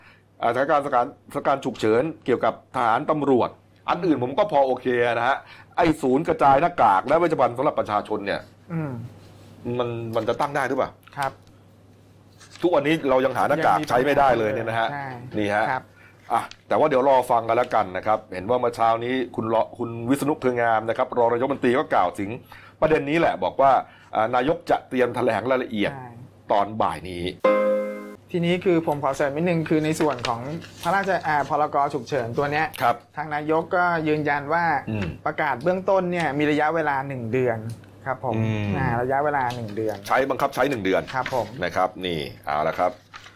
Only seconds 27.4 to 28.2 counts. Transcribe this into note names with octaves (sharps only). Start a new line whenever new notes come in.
G#3 C4 D#4 C5